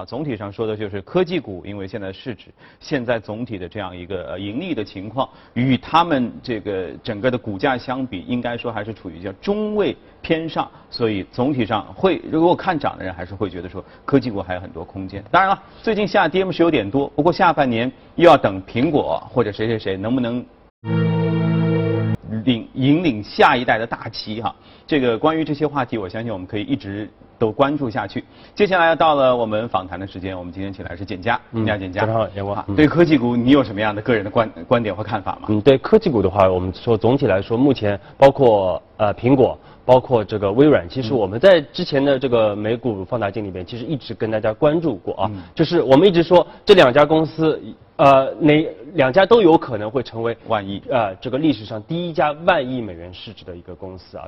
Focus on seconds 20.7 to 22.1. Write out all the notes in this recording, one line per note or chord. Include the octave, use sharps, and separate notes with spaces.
A2 E3 A#4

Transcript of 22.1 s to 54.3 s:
领引领下一代的大旗哈。这个关于这些话题，我相信我们可以一直都关注下去。接下来要到了我们访谈的时间，我们今天请来是简家，嗯，家简家，早上好，阳光。对科技股，你有什么样的个人的观观点或看法吗？嗯，对科技股的话，我们说总体来说，目前包括呃苹果。包括这个微软，其实我们在之前的这个美股放大镜里边，其实一直跟大家关注过啊，就是我们一直说这两家公司。呃，哪两家都有可能会成为万亿呃这个历史上第一家万亿美元市值的一个公司啊。